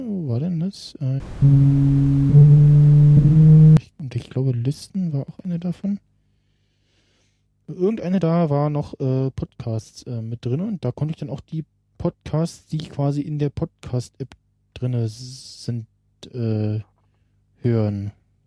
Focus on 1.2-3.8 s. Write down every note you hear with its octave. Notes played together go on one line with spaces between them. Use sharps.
C#3
D3
D#3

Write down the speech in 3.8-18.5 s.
ich, und ich glaube, Listen war auch eine davon. Irgendeine da war noch äh, Podcasts äh, mit drin und da konnte ich dann auch die Podcasts, die quasi in der Podcast-App drinne sind, äh, hören.